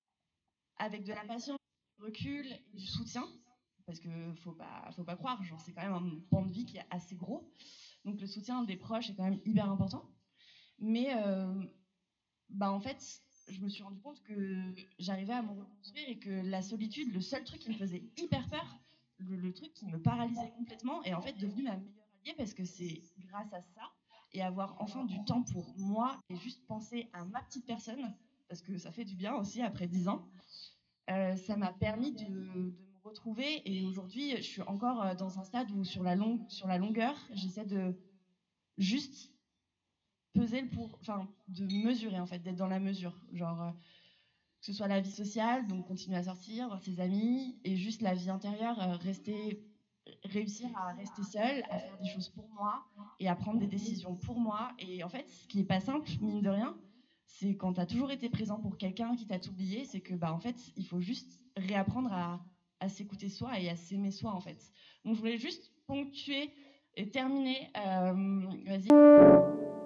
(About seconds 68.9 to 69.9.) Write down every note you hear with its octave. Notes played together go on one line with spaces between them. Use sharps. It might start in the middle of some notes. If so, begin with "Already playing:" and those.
Already playing: D4
E2 C#3 F#3 A3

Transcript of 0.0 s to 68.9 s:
avec de la patience, du recul et du soutien, parce que faut pas, faut pas croire, genre c'est quand même un pan de vie qui est assez gros. Donc le soutien des proches est quand même hyper important. Mais euh, bah en fait, je me suis rendu compte que j'arrivais à me reconstruire et que la solitude, le seul truc qui me faisait hyper peur, le, truc qui me paralysait complètement, est en fait devenu ma meilleure alliée parce que c'est grâce à ça et avoir enfin du temps pour moi et juste penser à ma petite personne, parce que ça fait du bien aussi après dix ans, euh, ça m'a permis de, de, me retrouver. Et aujourd'hui, je suis encore euh, dans un stade où sur la, longue, sur la longueur, j'essaie de juste peser pour, enfin, de mesurer en fait, d'être dans la mesure, genre. Euh, que ce soit la vie sociale, donc continuer à sortir, voir ses amis, et juste la vie intérieure, rester réussir à rester seule, à faire des choses pour moi et à prendre des décisions pour moi. Et en fait, ce qui n'est pas simple, mine de rien, c'est quand tu as toujours été présent pour quelqu'un qui t'a oublié, c'est que bah en fait, il faut juste réapprendre à, à s'écouter soi et à s'aimer soi en fait. Donc je voulais juste ponctuer et terminer. Euh, vas-y,